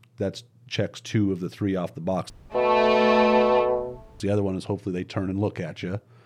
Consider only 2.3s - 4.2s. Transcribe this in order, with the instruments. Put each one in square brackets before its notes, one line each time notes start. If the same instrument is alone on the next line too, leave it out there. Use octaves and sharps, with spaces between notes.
[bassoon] B2 [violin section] A3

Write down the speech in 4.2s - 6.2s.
The other one is hopefully they turn and look at you,